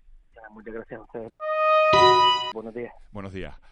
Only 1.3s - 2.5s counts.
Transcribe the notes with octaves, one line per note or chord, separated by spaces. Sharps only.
D#5
F#4 B5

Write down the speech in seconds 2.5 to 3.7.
Buenos días. Buenos días.